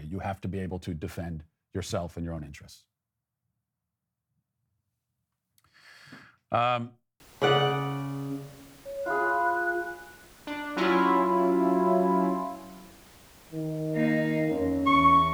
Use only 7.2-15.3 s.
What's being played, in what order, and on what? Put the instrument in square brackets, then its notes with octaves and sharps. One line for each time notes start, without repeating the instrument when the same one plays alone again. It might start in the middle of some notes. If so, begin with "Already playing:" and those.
[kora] C#3 D5 F#5
[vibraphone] C#5
[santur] F4 G#4 [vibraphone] F5 B5 [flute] F#6
[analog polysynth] D4
F#3 C#4 E4 F4
[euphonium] D#3
[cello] A#3 D#4
[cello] F2 [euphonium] C#4
[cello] E2 [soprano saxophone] C#6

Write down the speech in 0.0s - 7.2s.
you have to be able to defend yourself and your own interests. Um,